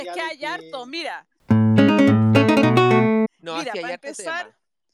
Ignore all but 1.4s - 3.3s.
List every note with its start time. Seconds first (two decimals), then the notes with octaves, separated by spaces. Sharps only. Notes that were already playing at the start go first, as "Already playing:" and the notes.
1.51 A2
1.78 G#3 C#4
1.88 D#4
1.99 C#4
2.07 A2
2.35 A3 C#4
2.49 D#4
2.57 C#4
2.63 B2 D#4
2.77 F#4
2.91 A3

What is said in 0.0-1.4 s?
Es que hay harto, mira.